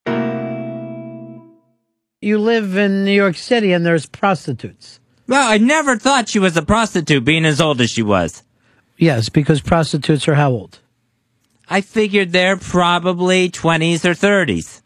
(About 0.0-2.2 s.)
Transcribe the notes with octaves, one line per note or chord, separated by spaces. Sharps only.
C3 A3 A#3 E4 F#4 A#4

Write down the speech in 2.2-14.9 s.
you live in New York City and there's prostitutes. Well, I never thought she was a prostitute, being as old as she was. Yes, because prostitutes are how old? I figured they're probably twenties or thirties.